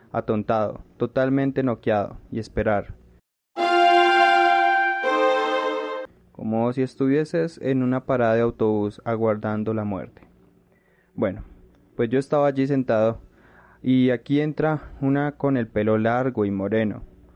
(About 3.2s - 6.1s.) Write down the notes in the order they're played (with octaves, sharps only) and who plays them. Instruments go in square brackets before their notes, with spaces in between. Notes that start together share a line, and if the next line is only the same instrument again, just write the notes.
[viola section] F4 F5 [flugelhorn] G5
[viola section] D#4 A4 C5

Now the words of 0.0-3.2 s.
atontado, totalmente noqueado, y esperar,